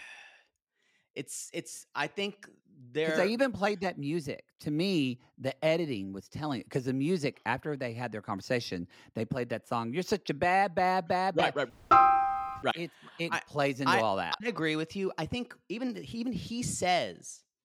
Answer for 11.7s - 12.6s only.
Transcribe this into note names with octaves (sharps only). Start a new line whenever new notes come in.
G5 C6 D#6 E6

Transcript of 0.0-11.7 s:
It's it's. I think they're they even played that music. To me, the editing was telling because the music after they had their conversation, they played that song. You're such a bad, bad, bad, Right, bad.